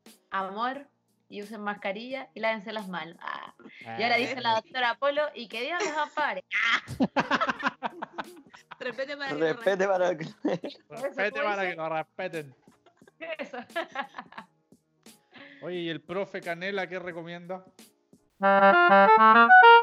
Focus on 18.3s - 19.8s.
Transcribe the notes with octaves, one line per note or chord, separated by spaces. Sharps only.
G3
G3
F4
G3
A4
A3
A#3
F#5
A#4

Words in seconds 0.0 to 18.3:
amor y usen mascarilla y lávense las manos. Ah, Y Ah, ahora dice la doctora Polo y que Dios los ampare. Respete para que no Respete para el... Respete para que lo respeten. Eso. Oye, ¿y el profe Canela qué recomienda?